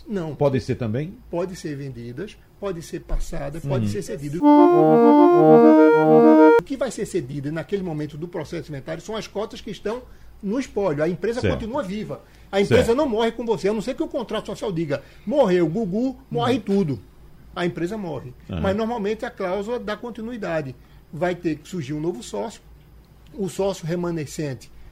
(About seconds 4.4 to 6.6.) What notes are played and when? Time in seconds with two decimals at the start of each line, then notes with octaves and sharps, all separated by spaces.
4.42 D4
4.58 F4
4.72 D#3
4.87 A#3
5.02 D4
5.18 F4
5.33 D#3
5.48 A#3
5.62 D#4
5.78 A#4
5.93 D#3
6.07 A#3
6.23 D#4
6.38 A#4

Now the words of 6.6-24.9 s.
O que vai ser cedido naquele momento do processo inventário são as cotas que estão no espólio. A empresa Certo. continua viva. A empresa Certo. não morre com você, a não ser que o contrato social diga morreu, Gugu, morre tudo. A empresa morre. Aham. Mas normalmente a cláusula dá continuidade. Vai ter que surgir um novo sócio. O sócio remanescente